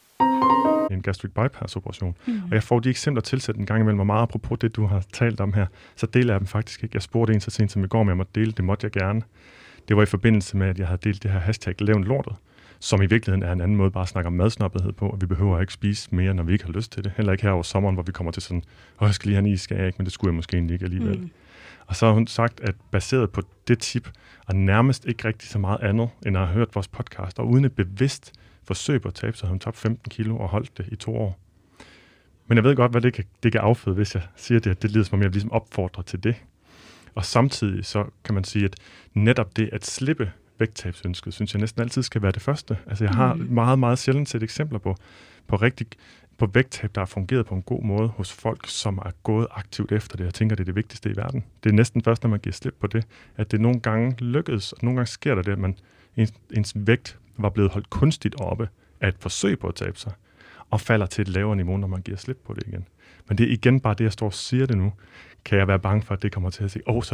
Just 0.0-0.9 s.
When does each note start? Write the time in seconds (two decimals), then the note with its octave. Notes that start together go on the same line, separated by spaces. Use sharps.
0.20 C4 A#5
0.42 C6
0.50 A#5
0.65 D#4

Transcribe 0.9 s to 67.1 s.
en gastric bypass operation. Mm. Og jeg får de eksempler tilsat en gang imellem, og meget apropos det, du har talt om her, så deler jeg dem faktisk ikke. Jeg spurgte en så sent som i går, om jeg måtte dele, det måtte jeg gerne. Det var i forbindelse med, at jeg havde delt det her hashtag levn lortet, som i virkeligheden er en anden måde bare at snakke om madsnoppethed på, og vi behøver ikke spise mere, når vi ikke har lyst til det. Heller ikke her over sommeren, hvor vi kommer til sådan, åh, jeg skal lige have en is, skal jeg ikke, men det skulle jeg måske ikke alligevel. Mm. Og så har hun sagt, at baseret på det tip, og nærmest ikke rigtig så meget andet, end at have hørt vores podcast, og uden et bevidst forsøg på at tabe, så har hun tabt 15 kilo og holdt det i to år. Men jeg ved godt, hvad det kan, det kan afføde, hvis jeg siger det, at det lyder som om, jeg ligesom opfordrer til det. Og samtidig så kan man sige, at netop det at slippe vægttabsønsket, synes jeg næsten altid skal være det første. Altså jeg har mm. meget, meget sjældent set eksempler på, på rigtig på vægttab, der har fungeret på en god måde hos folk, som er gået aktivt efter det. Jeg tænker, det er det vigtigste i verden. Det er næsten først, når man giver slip på det, at det nogle gange lykkedes, og nogle gange sker der det, at man, ens, ens vægt var blevet holdt kunstigt oppe af et forsøg på at tabe sig, og falder til et lavere niveau, når man giver slip på det igen. Men det er igen bare det, jeg står og siger det nu, kan jeg være bange for, at det kommer til at sige, åh, oh, så er